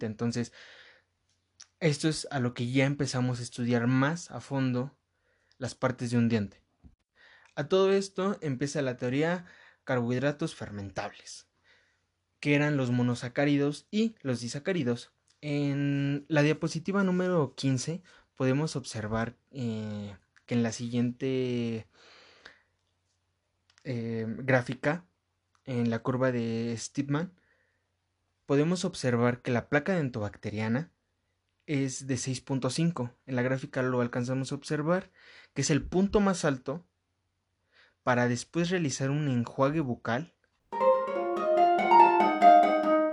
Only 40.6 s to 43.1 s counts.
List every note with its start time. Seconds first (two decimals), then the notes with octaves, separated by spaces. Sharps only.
40.72 A#4
40.80 C5
40.94 A#4
41.07 C#5
41.15 F4
41.36 F4 D#5
41.57 F4 F5
41.78 F4 F#5
41.91 A#5
41.99 F4 A5
42.20 D#4 F#5
42.41 D#4 F5
42.63 D#4 F#5
42.83 D#4